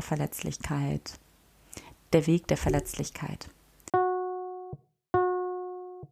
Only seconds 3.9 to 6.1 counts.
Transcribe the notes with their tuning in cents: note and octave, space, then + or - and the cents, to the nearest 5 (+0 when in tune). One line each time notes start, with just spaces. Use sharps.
F#4 -15
F#4 -30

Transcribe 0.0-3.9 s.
Verletzlichkeit, der Weg der Verletzlichkeit.